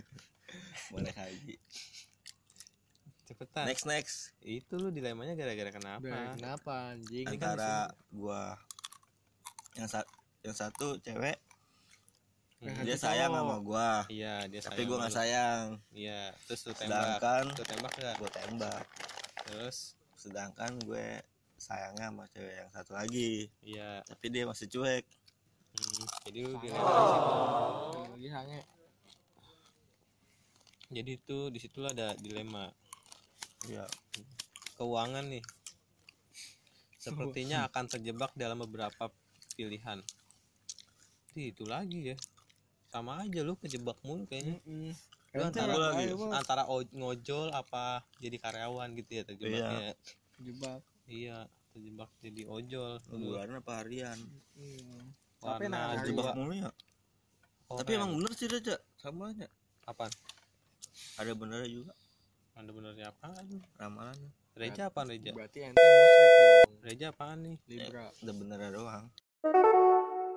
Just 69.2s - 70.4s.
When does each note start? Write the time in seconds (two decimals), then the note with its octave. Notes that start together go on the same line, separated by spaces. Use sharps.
69.44 D#4
69.54 F#4
69.63 A4
69.73 F#4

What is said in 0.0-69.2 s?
Boleh haji. cepetan. Next next. itu lu dilemanya gara-gara kenapa? Bah, kenapa anjing? Antara gua yang sa yang satu cewek, dia sayang sama gua. Iya dia tapi sayang gua sama nggak sayang. Iya terus lu tembak. Sedangkan lu tembak nggak? gua tembak. Terus sedangkan gue sayangnya sama cewek yang satu lagi. Iya. Tapi dia masih cuek. Hmm, jadi lu dilema di situ. lagi sange jadi itu di situlah ada dilema. Iya. Keuangan nih. Sepertinya akan terjebak dalam beberapa pilihan. Ih, itu lagi ya. Sama aja lu kejebak mulu kayaknya lu antara, gua lagi. antara o- ngojol apa jadi karyawan gitu ya terjebaknya jebak iya terjebak jadi ojol. Bulan apa harian? Iya. Tapi nah, jebak juga mulu ya? Oh, tapi emang bener sih Reja sama aja apaan? Ada benernya juga. Ada benernya apaan? Ramalannya. Reja apaan Reja berarti ente musrik dong. Reja apaan nih? Libra. Ada benernya doang.